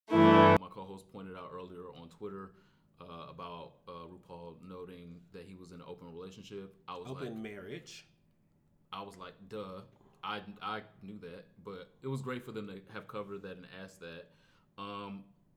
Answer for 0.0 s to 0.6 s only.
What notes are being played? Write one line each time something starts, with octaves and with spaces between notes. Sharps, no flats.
G2 E3 A3 E4